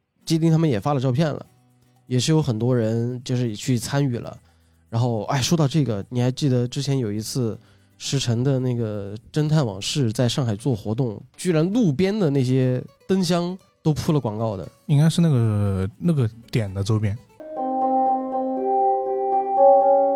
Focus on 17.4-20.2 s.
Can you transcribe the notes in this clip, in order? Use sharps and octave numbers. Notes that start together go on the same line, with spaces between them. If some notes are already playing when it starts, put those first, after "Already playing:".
Already playing: D#4
C4
C4
C4
C4
G4
G4
G4
G4
C#4
C#4